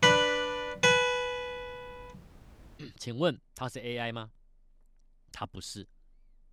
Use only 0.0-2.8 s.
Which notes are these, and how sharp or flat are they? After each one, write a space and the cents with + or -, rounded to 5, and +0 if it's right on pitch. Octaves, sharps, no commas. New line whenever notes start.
D4 +5 B4 +0 B5 +0
B4 +0 G#5 +40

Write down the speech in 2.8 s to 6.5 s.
请问它是 AI 吗？它不是。